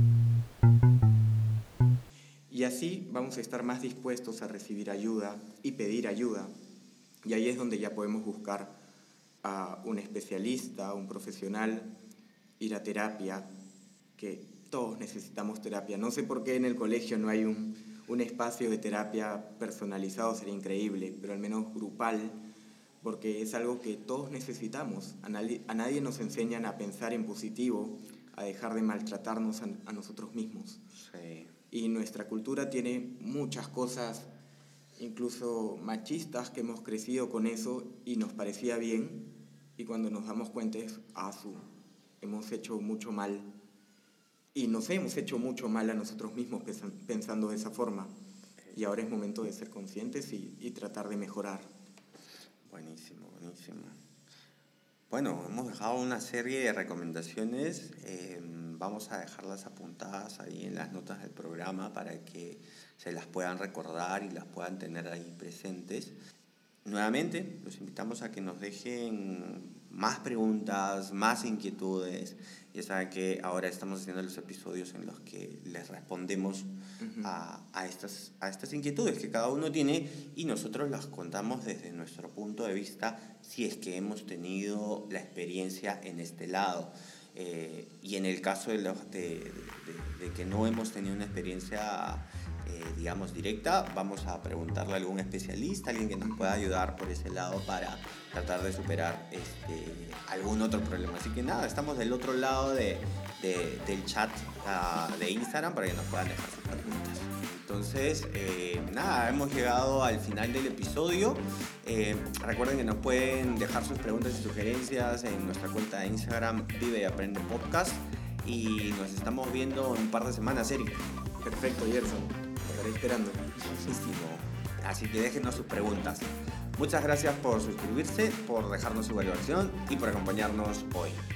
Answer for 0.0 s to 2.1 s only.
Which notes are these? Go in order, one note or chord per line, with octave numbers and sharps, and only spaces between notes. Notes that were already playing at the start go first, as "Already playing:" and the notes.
Already playing: A#2
A#2
B2
A2
B2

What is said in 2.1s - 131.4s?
y así vamos a estar más dispuestos a recibir ayuda y pedir ayuda. Y ahí es donde ya podemos buscar a un especialista, a un profesional, ir a terapia, que todos necesitamos terapia. No sé por qué en el colegio no hay un, un espacio de terapia personalizado, sería increíble, pero al menos grupal, porque es algo que todos necesitamos. A nadie, a nadie nos enseñan a pensar en positivo, a dejar de maltratarnos a, a nosotros mismos. Sí y nuestra cultura tiene muchas cosas, incluso machistas, que hemos crecido con eso y nos parecía bien y cuando nos damos cuenta es, ah, su, hemos hecho mucho mal y nos hemos hecho mucho mal a nosotros mismos pensando de esa forma y ahora es momento de ser conscientes y, y tratar de mejorar. Buenísimo, buenísimo. Bueno, hemos dejado una serie de recomendaciones eh, vamos a dejarlas apuntadas ahí en las notas del programa para que se las puedan recordar y las puedan tener ahí presentes. Nuevamente, los invitamos a que nos dejen más preguntas, más inquietudes. Ya saben que ahora estamos haciendo los episodios en los que les respondemos a, a, estas, a estas inquietudes que cada uno tiene y nosotros las contamos desde nuestro punto de vista si es que hemos tenido la experiencia en este lado. Eh, y en el caso de, de, de, de, que no hemos tenido una experiencia eh, digamos, directa, vamos a preguntarle a algún especialista, alguien que nos pueda ayudar por ese lado para tratar de superar este, algún otro problema. Así que nada, estamos del otro lado de, de, del chat uh, de Instagram para que nos puedan dejar sus preguntas. Entonces, eh, nada, hemos llegado al final del episodio. Eh, recuerden que nos pueden dejar sus preguntas y sugerencias en nuestra cuenta de Instagram, Vive y Aprende Podcast. Y nos estamos viendo en un par de semanas, Eric. Perfecto, Gerson reiterando muchísimo. Así que déjenos sus preguntas. Muchas gracias por suscribirse, por dejarnos su valoración y por acompañarnos hoy.